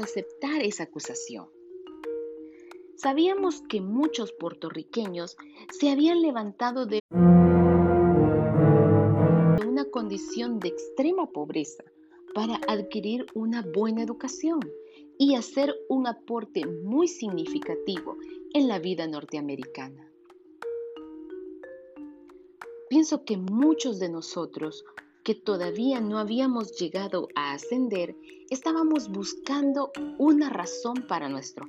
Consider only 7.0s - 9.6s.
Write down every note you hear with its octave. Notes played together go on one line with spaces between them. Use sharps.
C2 F2 F3 B3
A1 D#3
G#2 D3 E3
G#1 D#3 E3